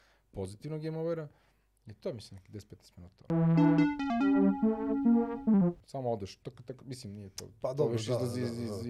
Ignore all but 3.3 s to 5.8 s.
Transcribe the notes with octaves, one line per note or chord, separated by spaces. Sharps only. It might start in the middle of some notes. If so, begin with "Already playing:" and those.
Already playing: E3
D4
D4
C#4
A#3
G3 C#4
A3
A#3
A3
G3
F3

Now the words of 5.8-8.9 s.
Samo odeš, tako, tako, mislim, nije to. Pa to dobro, da, izlazi da, iz, iz, da.